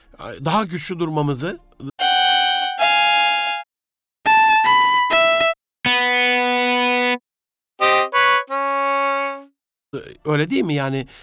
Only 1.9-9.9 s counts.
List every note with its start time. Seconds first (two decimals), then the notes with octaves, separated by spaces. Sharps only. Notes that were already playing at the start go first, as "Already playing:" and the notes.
2.00 F#5 G5
2.79 F5 G#5
4.26 A5
4.65 B5
5.11 E5
5.86 B3
7.81 C4 G4 D#5
8.14 B4 C#5
8.50 C#4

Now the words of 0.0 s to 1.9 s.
daha güçlü durmamızı